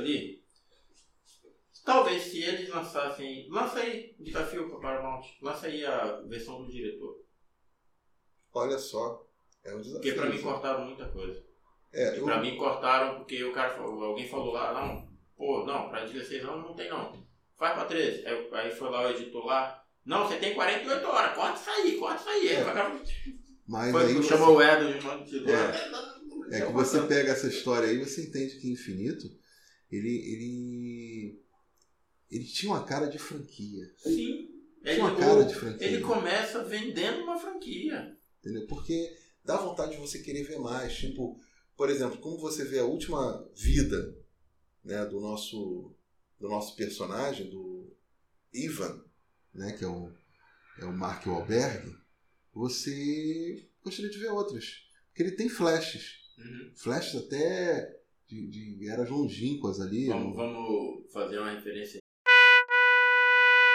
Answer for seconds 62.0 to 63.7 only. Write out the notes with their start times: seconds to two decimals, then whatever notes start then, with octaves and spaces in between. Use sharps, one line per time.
62.27 B4
62.71 B4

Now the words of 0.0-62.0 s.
ali? Talvez se eles lançassem. Lança aí o desafio para Paramount. Lança aí a versão do diretor. Olha só. É um desafio. Porque pra mim né? cortaram muita coisa. É, eu- pra mim cortaram porque o cara falou, alguém falou lá, não, pô, não, pra 16 anos não tem não. Faz pra 13. Aí, aí foi lá o editor lá. Não, você tem 48 horas, corta isso aí, corta isso aí. É. Aí o cara mas foi, aí chamou o Edo de mano de É que você pega essa história aí, você entende que Infinito, ele, ele, ele tinha uma cara de franquia. Sim. Ele, Tinha uma cara de franquia. ele começa vendendo uma franquia. Entendeu? Porque dá vontade de você querer ver mais. Tipo, por exemplo, como você vê a última vida né, do nosso do nosso personagem, do Ivan, né, que é o, é o Mark Wahlberg, você gostaria de ver outras. Porque ele tem flashes. Uhum. Flashes até de, de eras longínquas ali. Vamos, vamos fazer uma referência